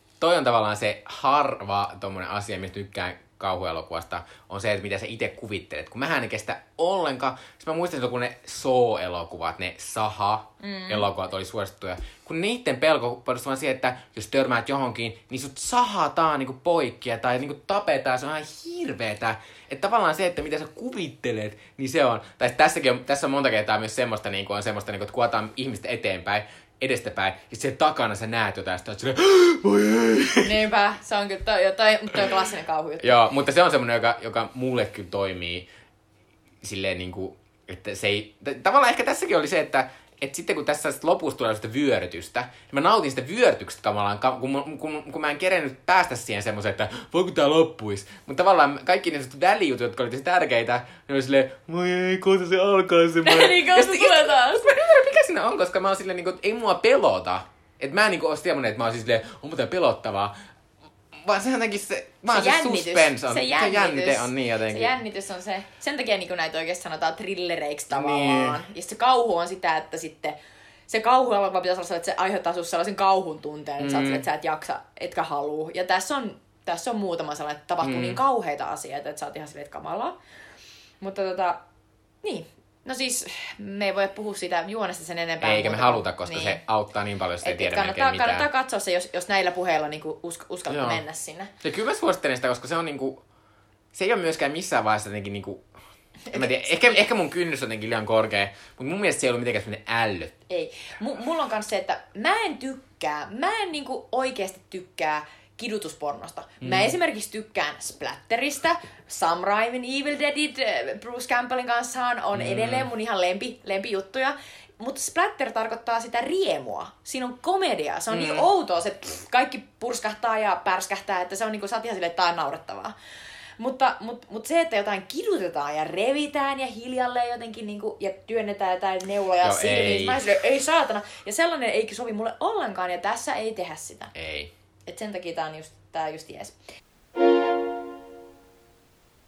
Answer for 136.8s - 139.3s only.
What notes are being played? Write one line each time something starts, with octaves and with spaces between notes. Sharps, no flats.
C#4 F4 A#4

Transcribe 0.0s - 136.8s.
toi on tavallaan se harva tommonen asia, mistä tykkään kauhuelokuvasta, on se, että mitä sä itse kuvittelet. Kun mähän en kestä ollenkaan. Siis mä muistan kun ne Saw-elokuvat, ne Saha-elokuvat oli suosittuja. Kun niiden pelko perustuu vaan siihen, että jos törmäät johonkin, niin sut sahataan niinku poikki tai niinku tapetaan. Se on ihan hirveetä. Että tavallaan se, että mitä sä kuvittelet, niin se on. Tai tässäkin on, tässä on monta kertaa myös semmoista, niinku on semmoista, niinku, että kuvataan ihmistä eteenpäin, edestäpäin, ja sitten takana sä näet jotain, ja sit oot silleen, voi ei. Niinpä, se on kyllä, toi, toi, mutta toi on klassinen kauhujuttu. Joo, mutta se on semmoinen, joka, joka mulle kyllä toimii silleen niinku, että se ei... Tavallaan ehkä tässäkin oli se, että että sitten kun tässä sit lopussa tulee sitä vyörytystä, niin mä nautin sitä vyörytyksestä kamalaan, ka- kun, kun, kun, mä en kerennyt päästä siihen semmoiseen, että voiko tää loppuisi. Mutta tavallaan kaikki ne välijutut, jotka oli tosi tärkeitä, ne oli silleen, voi ei, kohta se alkaa semmoinen. niin kauan se tulee taas. Mä en ymmärrä, mikä siinä on, koska mä oon silleen, niinku, että ei mua pelota. Että mä en niinku oo semmonen, että mä oon siis silleen, onko tää pelottavaa. Vaan se jotenkin se, vaan se, se suspense on, se se, jännitys, jännite on niin jotenkin. Se jännitys on se. Sen takia niin näitä oikeasti sanotaan thrillereiksi tavallaan. Niin. Ja se kauhu on sitä, että sitten se kauhu elokuva pitäisi olla että se aiheuttaa sinussa sellaisen kauhun tunteen, että, mm. sä, että sä et jaksa, etkä halua. Ja tässä on, tässä on muutama sellainen, että tapahtuu mm. niin kauheita asioita, että sä oot ihan silleen, että kamalaa. Mutta tota, niin. No siis, me ei voi puhua siitä juonesta sen enempää. Eikä me muuta. haluta, koska Niin. se auttaa niin paljon, jos ei tiedä kannattaa, mitään. kannattaa katsoa se, jos, jos näillä puheilla niin usk, uskaltaa mennä sinne. Ja kyllä mä suosittelen sitä, koska se on niinku... Se ei ole myöskään missään vaiheessa jotenkin niinku... En mä tiedä, ehkä, ehkä mun kynnys on jotenkin liian korkea, mutta mun mielestä se ei ollut mitenkään semmoinen ällö. Ei. M- mulla on myös se, että mä en tykkää, mä en niinku oikeasti tykkää kidutuspornosta. Mm. Mä esimerkiksi tykkään Splatterista, Sam Raimin Evil Deadit, äh, Bruce Campbellin kanssa on mm. edelleen mun ihan lempi, lempijuttuja. Mutta splatter tarkoittaa sitä riemua. Siinä on komedia. Se on mm. niin outoa, se pff, kaikki purskahtaa ja pärskähtää, että se on niinku, sä oot ihan silleen, että naurettavaa. Mutta mut, mut se, että jotain kidutetaan ja revitään ja hiljalleen jotenkin niinku, ja työnnetään jotain neuloja Joo, silmiin, ei. mä ei saatana. Ja sellainen ei sovi mulle ollenkaan, ja tässä ei tehdä sitä. Ei. Et sen takia tää on just, tää just jees.